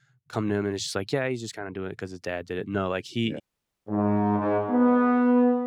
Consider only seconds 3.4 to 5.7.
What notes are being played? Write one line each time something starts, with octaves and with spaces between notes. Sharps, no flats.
G#2
G#2
B3